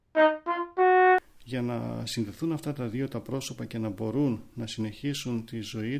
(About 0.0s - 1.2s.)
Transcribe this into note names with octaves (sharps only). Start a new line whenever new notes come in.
D#4
F4
F#4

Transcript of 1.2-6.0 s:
για να συνδεθούν αυτά τα δύο τα πρόσωπα και να μπορούν να συνεχίσουν τη ζωή